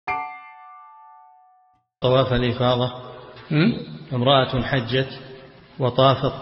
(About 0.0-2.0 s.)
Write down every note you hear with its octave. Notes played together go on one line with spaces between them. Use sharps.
F#5 A5 D6 C7 D7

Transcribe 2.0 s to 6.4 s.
طواف الإفاضة. امرأة حجت وطافت